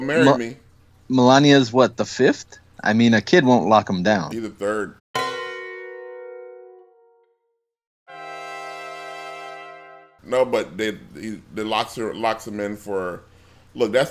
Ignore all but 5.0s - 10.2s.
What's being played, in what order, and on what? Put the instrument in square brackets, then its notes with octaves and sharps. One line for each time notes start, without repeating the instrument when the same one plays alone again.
[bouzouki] F#4 B4 [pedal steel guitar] A#4 C6
[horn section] D#3 G4 C5 E5 F5 G5